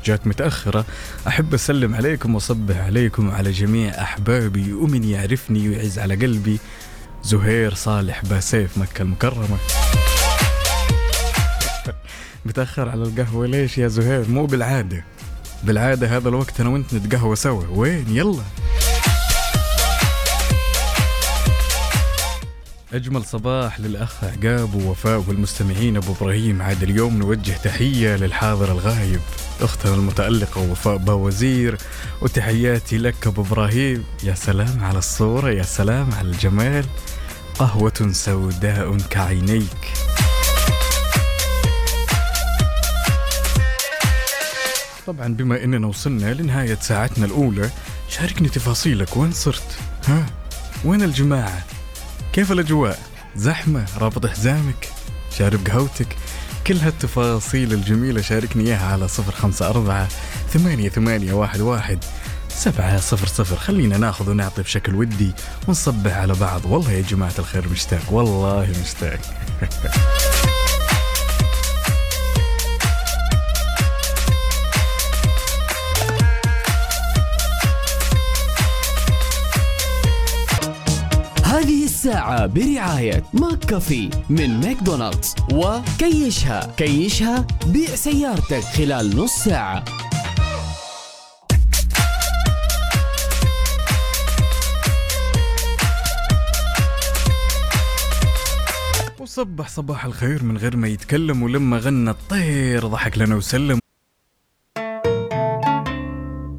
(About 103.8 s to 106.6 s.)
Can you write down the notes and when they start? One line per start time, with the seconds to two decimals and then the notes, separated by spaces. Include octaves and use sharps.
104.76 A3
105.04 E1 A2 F#3 A#4
105.31 B2 D3 E3 A3
105.63 D3 A3 C#4 A5
105.86 C#2 F3 C4 D4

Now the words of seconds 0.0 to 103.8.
جات متأخرة. أحب أسلم عليكم وأصبح عليكم وعلى جميع أحبابي. ومن يعرفني ويعز على قلبي زهير صالح باسيف مكة المكرمة. متأخر على القهوة. ليش يا زهير؟ مو بالعادة. بالعادة هذا الوقت أنا وأنت نتقهوى سوا. وين؟ يلا. أجمل صباح للأخ عقاب ووفاء والمستمعين. أبو إبراهيم عاد اليوم نوجه تحية للحاضر الغايب أختنا المتألقة وفاء باوزير. وتحياتي لك أبو إبراهيم. يا سلام على الصورة يا سلام على الجمال. قهوة سوداء كعينيك. طبعا بما إننا وصلنا لنهاية ساعتنا الأولى شاركني تفاصيلك وين صرت؟ ها؟ وين الجماعة؟ كيف الأجواء؟ زحمة؟ رابط حزامك؟ شارب قهوتك؟ كل هالتفاصيل الجميلة شاركني إياها على صفر خمسة أربعة ثمانية ثمانية واحد واحد سبعة صفر صفر خلينا ناخذ ونعطي بشكل ودي ونصبح على بعض والله يا جماعة الخير مشتاق والله مشتاق الساعة برعاية McCafé من ماكدونالدز. وكيشها. كيشها بيع سيارتك خلال نص ساعة. وصبح صباح الخير من غير ما يتكلم ولما غنى الطير. ضحك لنا وسلم